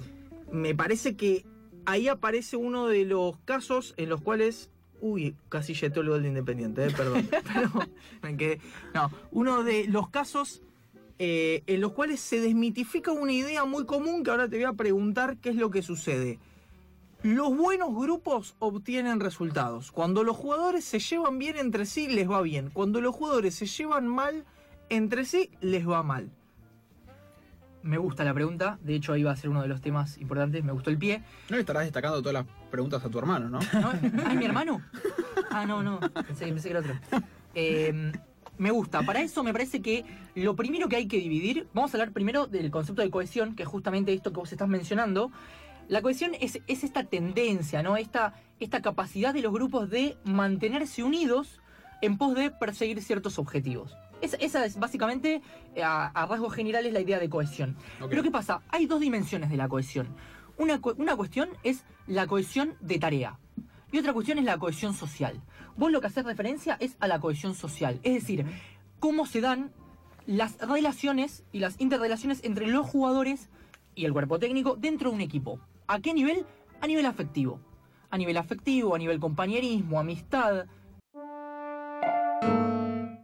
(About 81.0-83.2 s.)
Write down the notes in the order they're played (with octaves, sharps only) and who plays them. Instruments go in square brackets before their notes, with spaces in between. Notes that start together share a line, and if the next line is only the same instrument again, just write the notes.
[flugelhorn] D4
[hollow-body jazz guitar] F5
[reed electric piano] G#2 A#3 E6 [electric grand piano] A3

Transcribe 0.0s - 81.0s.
me parece que ahí aparece uno de los casos en los cuales. Uy, casi jetó el gol de Independiente, eh, perdón. Pero me quedé. No, uno de los casos eh, en los cuales se desmitifica una idea muy común que ahora te voy a preguntar qué es lo que sucede. Los buenos grupos obtienen resultados. Cuando los jugadores se llevan bien entre sí, les va bien. Cuando los jugadores se llevan mal entre sí, les va mal. Me gusta la pregunta, de hecho ahí va a ser uno de los temas importantes, me gustó el pie. No le estarás destacando todas las preguntas a tu hermano, ¿no? ¿No? ¿Ay, mi hermano? Ah, no, no. Pensé, pensé que era otro. Eh, me gusta. Para eso me parece que lo primero que hay que dividir, vamos a hablar primero del concepto de cohesión, que es justamente esto que vos estás mencionando. La cohesión es, es esta tendencia, ¿no? Esta, esta capacidad de los grupos de mantenerse unidos en pos de perseguir ciertos objetivos. Esa, esa es básicamente, eh, a, a rasgos generales, la idea de cohesión. Pero ¿qué pasa? Hay dos dimensiones de la cohesión. Una, una cuestión es la cohesión de tarea. Y otra cuestión es la cohesión social. Vos lo que haces referencia es a la cohesión social. Es decir, cómo se dan las relaciones y las interrelaciones entre los jugadores y el cuerpo técnico dentro de un equipo. ¿A qué nivel? A nivel afectivo. A nivel afectivo, a nivel compañerismo, amistad,